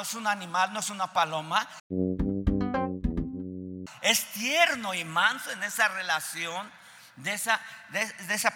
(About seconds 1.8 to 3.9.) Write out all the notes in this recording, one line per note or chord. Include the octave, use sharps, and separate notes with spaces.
F#2
G2 C4
G2 C4
B3
F#2 C4
E2 B3
C4
F#2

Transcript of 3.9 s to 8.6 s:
Es tierno y manso en esa relación de esa, de, esa